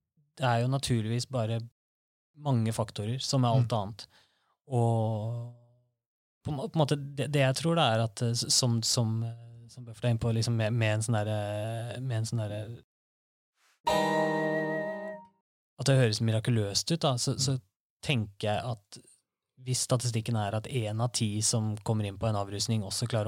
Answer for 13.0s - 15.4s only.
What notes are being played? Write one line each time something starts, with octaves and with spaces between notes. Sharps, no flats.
D#3 E3 G3 G#3 D#5 A#5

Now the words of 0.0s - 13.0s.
det er jo naturligvis bare mange faktorer, som er alt annet. Og på, en måte, det, det jeg tror, da, er at eh, som, som, eh, som Buffett er inne på, liksom med, sånn med en sånn derre